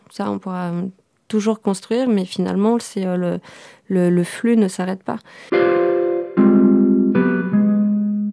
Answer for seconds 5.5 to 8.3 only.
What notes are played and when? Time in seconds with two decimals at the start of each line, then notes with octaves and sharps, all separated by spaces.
5.52 F4 G4 B4 C5 D5 F5
6.37 G3 G#3 C4 F4
7.15 F#3 B3 G4 B4
7.53 G#3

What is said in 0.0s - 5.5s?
Ça, on pourra toujours construire, mais finalement, c'est euh, le, flux ne s'arrête pas.